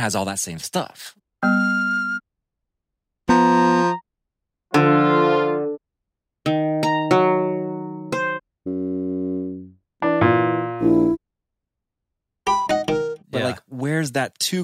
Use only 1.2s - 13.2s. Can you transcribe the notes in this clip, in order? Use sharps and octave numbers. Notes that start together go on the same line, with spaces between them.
G3 B3 F6
F3 B3 A#5
D3 F3 F4
D#3
A#5
F#3
C5
F#2
E3 D4
A#2
A#1 E4
G4 B5
D#4 D#5 F#5
D#3 A#4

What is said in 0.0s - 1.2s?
has all that same stuff.